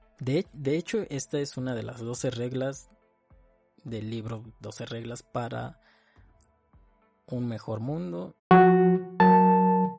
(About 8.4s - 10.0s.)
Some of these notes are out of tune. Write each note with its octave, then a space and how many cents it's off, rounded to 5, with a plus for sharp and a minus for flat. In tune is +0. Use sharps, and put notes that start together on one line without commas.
F3 +25 F#4 +0
F#3 -5 A#4 +0 A5 +0